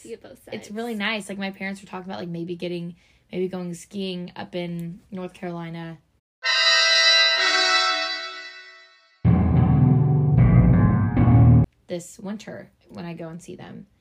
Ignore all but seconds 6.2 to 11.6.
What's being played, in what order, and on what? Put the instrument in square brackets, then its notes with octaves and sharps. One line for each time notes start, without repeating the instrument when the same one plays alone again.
[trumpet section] B4 C5 D#5 E5 A#5 B5
D#4 F#4 E5
[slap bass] E2 B2 F#3 G#3
B2 D3
E1 A#1 G#2 C3
G#2
D#2 A#2 B3 C#4